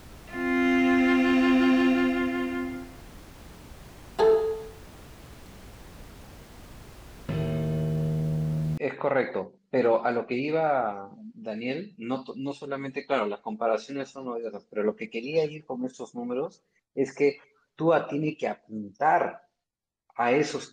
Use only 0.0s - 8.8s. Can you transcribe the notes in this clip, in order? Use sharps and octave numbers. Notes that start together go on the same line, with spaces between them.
C4 F4
E4 G#4 A4
D#2 A2 D#3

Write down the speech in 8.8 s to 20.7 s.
es correcto, pero a lo que iba Daniel, no, no solamente, claro, las comparaciones son odiosas, pero lo que quería ir con estos números es que Tua tiene que apuntar a esos